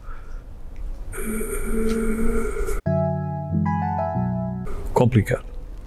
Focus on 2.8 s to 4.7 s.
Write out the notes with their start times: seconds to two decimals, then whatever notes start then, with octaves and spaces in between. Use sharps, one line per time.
2.86 F#2 D3 F#3 E5 G#5
3.50 F#2 E3 G#3
3.66 G#5 B5
3.82 F#5 A5
3.98 E5 G#5
4.14 B1 B2 F#3